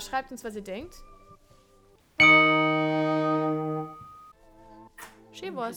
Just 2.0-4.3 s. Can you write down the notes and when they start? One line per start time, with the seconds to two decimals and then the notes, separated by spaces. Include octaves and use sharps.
2.20 D#3 D#4 D#6 C#7 D7 F#7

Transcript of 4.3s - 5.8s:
Schön war's.